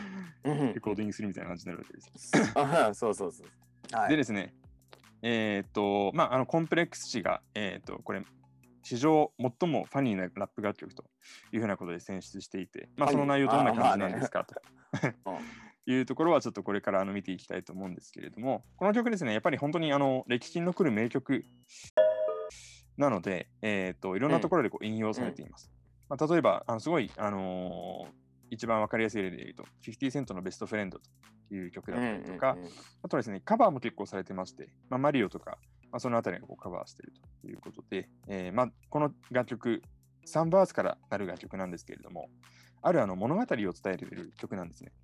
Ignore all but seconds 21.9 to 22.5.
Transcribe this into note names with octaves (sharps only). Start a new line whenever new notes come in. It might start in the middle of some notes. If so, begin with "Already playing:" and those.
C5 D#5
A4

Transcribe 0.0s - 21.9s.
レコーディングするみたいな感じになるわけです。あそうそうそう。はい。でですね、えーっと、まあ、あの、コンプレックス氏が、えーっと、これ、史上最もファニーなラップ楽曲というふうなことで選出していて、まあ、その内容どんな感じなんですかとう んいうところはちょっとこれからあの見ていきたいと思うんですけれども、この曲ですね、やっぱり本当にあの歴史に残る名曲